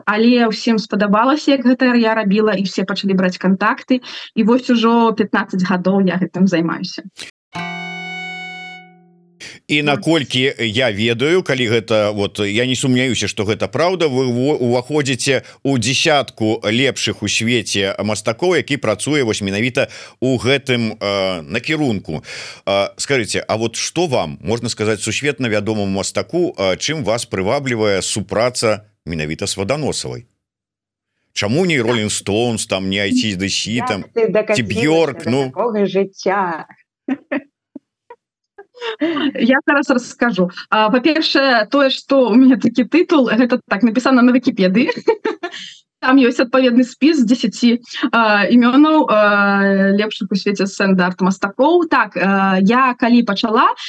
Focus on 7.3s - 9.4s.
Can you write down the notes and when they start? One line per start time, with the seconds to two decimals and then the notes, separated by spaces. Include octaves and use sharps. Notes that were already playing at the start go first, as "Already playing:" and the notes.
7.55 F3 G4 F#5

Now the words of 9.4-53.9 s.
І наколькі я ведаю калі гэта вот я не сумняюся что гэта праўда вы уваходзіце у десятку лепшых у свеце мастакоў які працуе вось менавіта у гэтым э, накірунку. Э, скажите А вот что вам можна сказать сусветна вядомому мастаку э, чым вас прываблівае супраца на менавіта с водоносовой. Чаму не роллин стоунс там не айти дыси там? бьорк ну. жыцця я зараз расскажу по-першае тое что у меня такі тытул гэта так написано на вкіпедыі там ёсць адпаведны спіс 10 імёнаў лепшых у свеце стандарт мастакоў так а, я калі пачала.